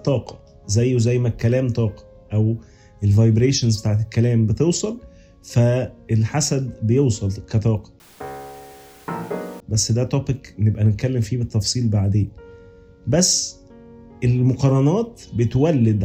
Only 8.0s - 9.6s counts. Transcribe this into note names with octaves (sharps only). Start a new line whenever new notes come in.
C#2
A1 A#2 F3 A#3 C6 E6
F#3 A#3 B3 D4 D#4 G#4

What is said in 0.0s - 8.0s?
طاقة زيه زي ما الكلام طاقة أو ال vibrations بتاعت الكلام بتوصل فالحسد بيوصل كطاقة.